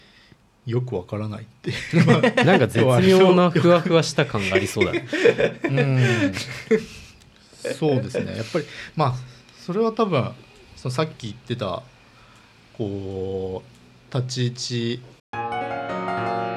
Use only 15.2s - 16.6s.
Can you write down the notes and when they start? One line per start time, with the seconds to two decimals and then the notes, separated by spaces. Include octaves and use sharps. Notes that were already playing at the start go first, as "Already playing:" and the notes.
15.33 A#2 G#5
15.52 F#5
15.61 C#4
15.71 F5
15.89 F#3 D#5
16.08 F5
16.17 A#2
16.26 F5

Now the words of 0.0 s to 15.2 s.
よくわからないってなんか絶妙なふわふわした感がありそうだね。うん。そうですね。やっぱりまあそれは多分そのさっき言ってたこう立ち位置